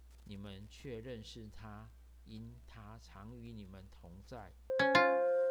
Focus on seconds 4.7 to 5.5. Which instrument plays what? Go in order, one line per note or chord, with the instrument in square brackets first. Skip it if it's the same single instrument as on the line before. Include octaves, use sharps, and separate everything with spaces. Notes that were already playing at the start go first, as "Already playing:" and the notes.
Already playing: [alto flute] C5
[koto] C#4
F4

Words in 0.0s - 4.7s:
你们却认识他，因他常与你们同在，